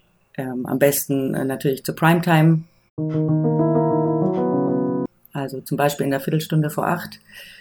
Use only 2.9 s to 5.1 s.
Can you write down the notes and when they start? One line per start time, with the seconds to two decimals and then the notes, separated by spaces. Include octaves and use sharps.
2.98 D#3
3.14 D#3
3.28 D#3
3.44 A#3
3.59 E4
3.75 A#3
3.90 D#3
4.05 E4
4.21 F#3
4.37 B3
4.53 C#3
4.68 B3